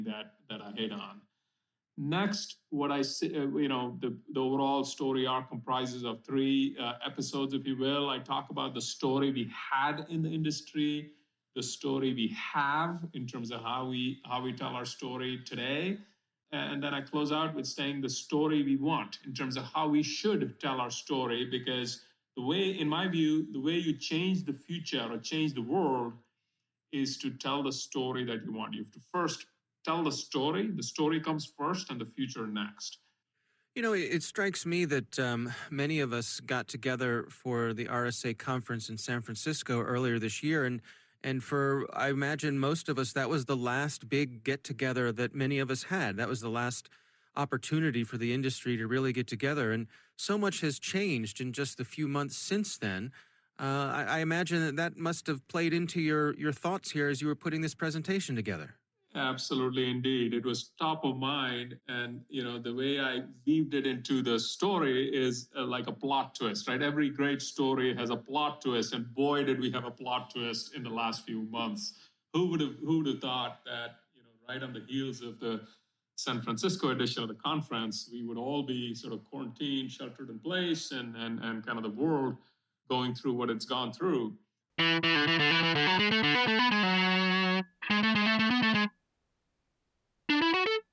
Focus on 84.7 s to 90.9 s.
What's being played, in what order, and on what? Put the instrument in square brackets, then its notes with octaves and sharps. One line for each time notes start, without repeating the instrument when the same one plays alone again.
[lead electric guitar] E3
E3
D3
E3
D3
E3
E3
D3
F#3
G#3
A3
D3
B3
A3
B3
G#3
F#3
G#3
A3
G#3
A3
A3
B3
A3
G#3
D4
E4
F#4
A4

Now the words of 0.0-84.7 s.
that that I hit on. Next, what I say, uh, you know, the, the overall story arc comprises of three uh, episodes, if you will. I talk about the story we had in the industry, the story we have in terms of how we how we tell our story today. And then i close out with saying the story we want in terms of how we should tell our story because the way in my view the way you change the future or change the world is to tell the story that you want. You have to first tell the story. The story comes first and the future next. You know, it, strikes me that um, many of us got together for the RSA conference in San Francisco earlier this year, and and for, I imagine most of us, that was the last big get together that many of us had. That was the last opportunity for the industry to really get together. And so much has changed in just the few months since then. Uh, I, I imagine that that must have played into your, your thoughts here as you were putting this presentation together. Absolutely, indeed. It was top of mind. And, you know, the way I weaved it into the story is uh, like a plot twist, right? Every great story has a plot twist. And boy, did we have a plot twist in the last few months. Who would have, who would have thought that, you know, right on the heels of the San Francisco edition of the conference, we would all be sort of quarantined, sheltered in place, and, and, and kind of the world going through what it's gone through